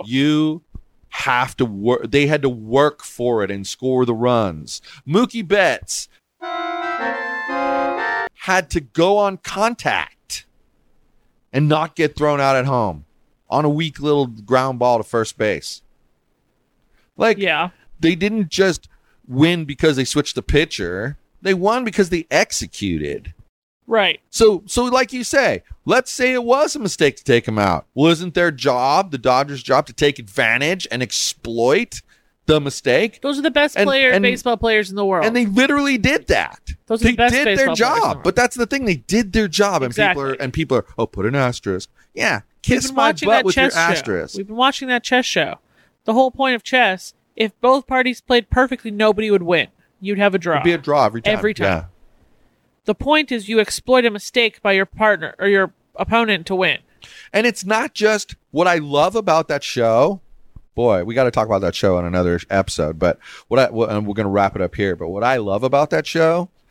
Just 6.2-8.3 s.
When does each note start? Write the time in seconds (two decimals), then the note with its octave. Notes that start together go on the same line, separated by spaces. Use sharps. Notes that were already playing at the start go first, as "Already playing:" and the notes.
6.42 E4 F4 F#5
6.81 F5 G5 B5 E6
6.99 A#3 C4 A#4 C#5 G5 A5
7.13 A5 C6
7.48 C#4 F4 C5 C6 D#6
7.96 G4 A4 A#4 F5 F#5 A5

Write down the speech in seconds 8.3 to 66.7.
had to go on contact and not get thrown out at home on a weak little ground ball to first base like Yeah. they didn't just win because they switched the pitcher they won because they executed Right. so, so like you say, let's say it was a mistake to take him out. Wasn't their job, the Dodgers' job, to take advantage and exploit the mistake? Those are the best And- player and- baseball players in the world. And they literally did that. Those are they the best did their in the job. But that's the thing; they did their job, and people are and people are oh, put an asterisk. Yeah, kiss my butt that with your show. asterisk. We've been watching that chess show. The whole point of chess, if both parties played perfectly, nobody would win. You'd have a draw. It'd be a draw every time. Every time. Yeah. the point is you exploit a mistake by your partner or your opponent to win. And it's not just what I love about that show. Boy, we got to talk about that show on another episode. But what I what, and we're going to wrap it up here. But what I love about that show